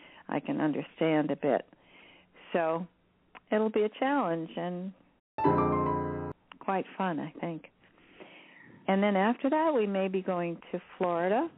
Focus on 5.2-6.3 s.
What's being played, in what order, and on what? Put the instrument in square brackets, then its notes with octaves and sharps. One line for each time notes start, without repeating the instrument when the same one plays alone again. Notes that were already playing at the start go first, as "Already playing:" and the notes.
[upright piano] A5
F2 D3 G#3 C4 B5
D6
C6
B5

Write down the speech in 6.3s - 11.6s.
quite fun, I think. And then after that, we may be going to Florida.